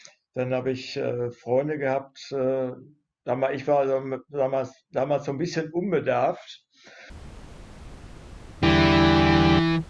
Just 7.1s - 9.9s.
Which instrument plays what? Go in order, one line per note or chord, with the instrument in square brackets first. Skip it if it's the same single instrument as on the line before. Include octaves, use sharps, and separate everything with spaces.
[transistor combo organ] E2 D3 G3 [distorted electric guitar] E3